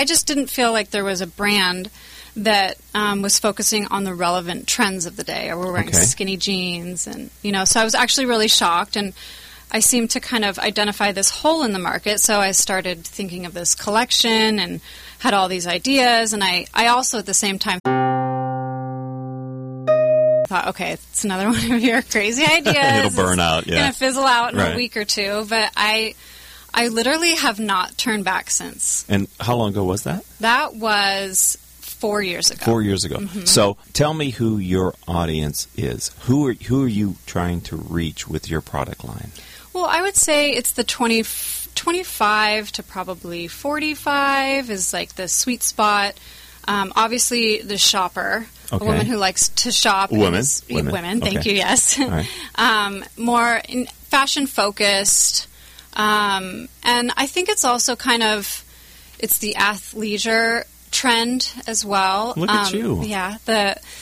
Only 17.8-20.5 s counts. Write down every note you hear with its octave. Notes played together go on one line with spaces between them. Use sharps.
C3
D#5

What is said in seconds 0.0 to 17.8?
just didn't feel like there was a brand that um, was focusing on the relevant trends of the day, or we're wearing Okay. skinny jeans, and you know, so I was actually really shocked and. I seemed to kind of identify this hole in the market, so I started thinking of this collection and had all these ideas. And I, I also at the same time